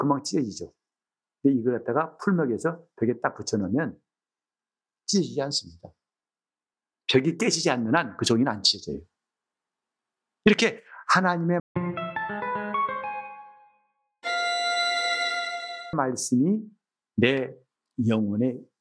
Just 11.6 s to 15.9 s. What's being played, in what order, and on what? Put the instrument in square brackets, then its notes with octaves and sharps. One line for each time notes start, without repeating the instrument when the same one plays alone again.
[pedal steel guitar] F3
E5
A5
G#3
B4
G#3
C#6
C5
G#5
[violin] F5 B6